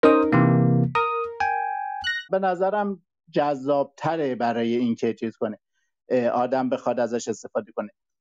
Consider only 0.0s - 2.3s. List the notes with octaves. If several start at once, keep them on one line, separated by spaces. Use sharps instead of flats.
C#4 D#4 A#4 C5 D#6
C3 E3 A#3
A#4 D#6
G5 G#5
F#6 A#6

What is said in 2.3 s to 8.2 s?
به نظرم جذابتره برای اینکه چیز کنه آدم بخواد ازش استفاده کنه.